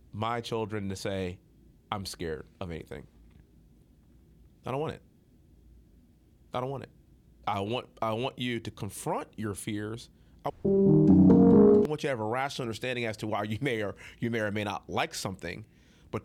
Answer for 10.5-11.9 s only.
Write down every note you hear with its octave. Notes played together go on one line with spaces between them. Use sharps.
G3
D#3
F#2
A#3
G#3